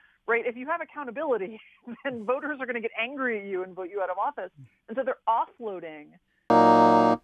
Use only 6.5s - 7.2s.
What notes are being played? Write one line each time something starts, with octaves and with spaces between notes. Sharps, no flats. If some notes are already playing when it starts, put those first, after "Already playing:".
Already playing: A#2 F#3 A#3 D#4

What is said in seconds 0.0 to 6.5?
Right? If you have accountability, then voters are going to get angry at you and vote you out of office. And so they're offloading